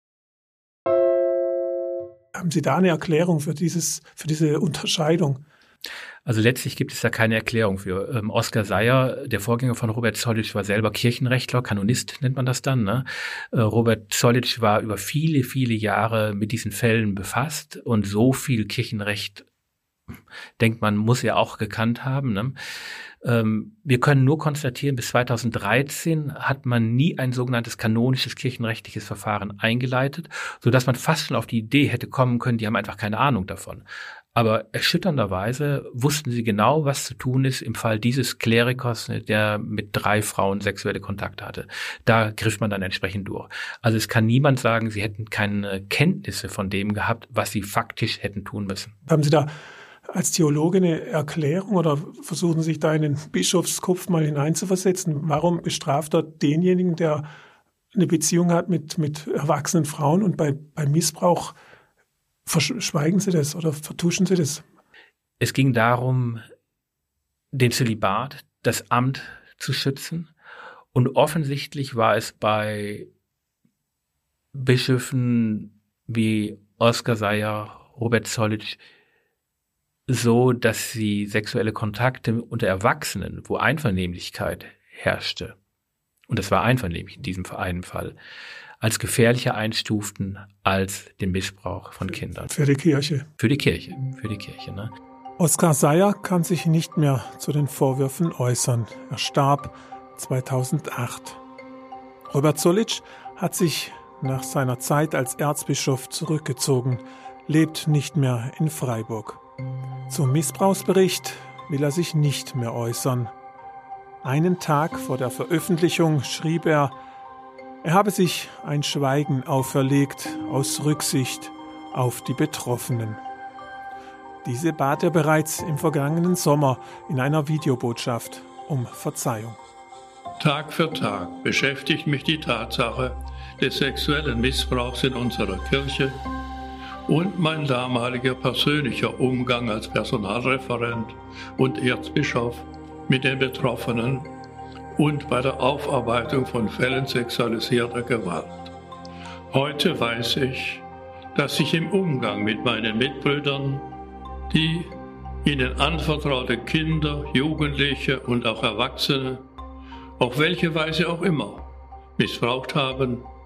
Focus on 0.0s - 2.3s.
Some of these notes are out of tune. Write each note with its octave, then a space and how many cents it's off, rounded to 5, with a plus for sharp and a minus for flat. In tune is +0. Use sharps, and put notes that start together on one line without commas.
F4 +15 C5 +35 E5 +0